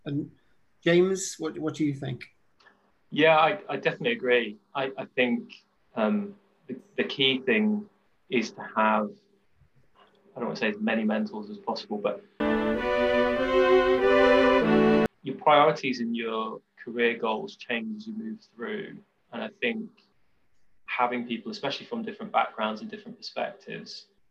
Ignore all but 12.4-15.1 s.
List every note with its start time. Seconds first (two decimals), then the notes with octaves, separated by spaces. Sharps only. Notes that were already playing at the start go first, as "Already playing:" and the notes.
Already playing: E3 A3 D4
12.77 B3 F#4 B4 D5
13.39 C4 F#4 C5
14.00 C4 G4 B4 D5
14.62 E3 A3 D4 F#4